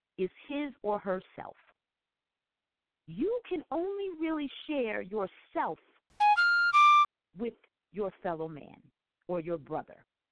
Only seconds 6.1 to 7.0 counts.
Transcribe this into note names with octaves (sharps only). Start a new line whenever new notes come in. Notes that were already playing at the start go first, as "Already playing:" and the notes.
G#5
F6
D6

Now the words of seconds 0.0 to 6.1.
is his or herself you can only really share yourself